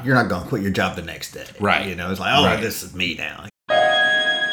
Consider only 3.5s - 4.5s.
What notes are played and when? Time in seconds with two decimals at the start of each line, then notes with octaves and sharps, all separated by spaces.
3.70 D#5 F5 F#5 G#6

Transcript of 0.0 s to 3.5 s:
you're not going to quit your job the next day. Right. You know, it's like, oh, Right. this is me now.